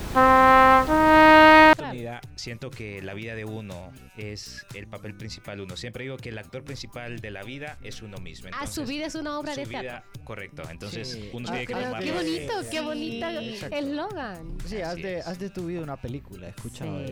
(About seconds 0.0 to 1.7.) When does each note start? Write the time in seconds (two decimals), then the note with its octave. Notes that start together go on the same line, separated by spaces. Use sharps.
0.16 C4
0.89 D#4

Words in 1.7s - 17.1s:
oportunidad. Siento que la vida de uno es el papel principal uno. Siempre digo que el actor principal de la vida es uno mismo. Ah, su Entonces, vida es una obra su de vida- teatro. Correcto. Entonces Sí. uno Ah, tomarlo. Qué bonito, qué Sí. bonita eslogan. Sí, haz Así de, haz de tu vida una película, he escuchado Sí.